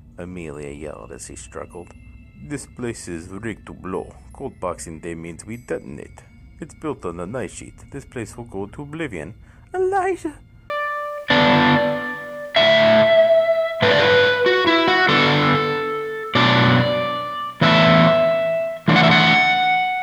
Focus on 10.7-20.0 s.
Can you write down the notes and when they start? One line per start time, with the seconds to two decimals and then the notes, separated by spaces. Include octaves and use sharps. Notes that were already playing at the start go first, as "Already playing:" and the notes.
Already playing: D5
11.30 D3 B3 D4 D5
12.56 A2 A3 D4 E5
13.82 A2 A3 D4 B4
13.91 D5
13.99 B4
14.46 F#4
14.67 E4
14.88 F#4
15.09 D3 B3 D4 A4
16.35 B2 F#3 D4 D5
17.61 A2 E3 B3 D4 E5
18.88 E3 A3 D4
18.96 F#5
19.03 E5
19.11 F#5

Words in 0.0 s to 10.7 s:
Amelia yelled as he struggled. This place is rigged to blow. Cold Boxing Day means we detonate. It's built on an ice sheet. This place will go to oblivion. Elijah!